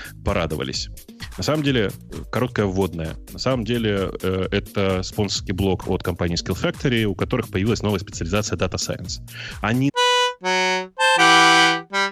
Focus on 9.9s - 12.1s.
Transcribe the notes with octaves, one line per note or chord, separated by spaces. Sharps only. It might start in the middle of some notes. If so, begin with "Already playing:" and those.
B4
F#3
C5 A5
E3 G4 F#5
G3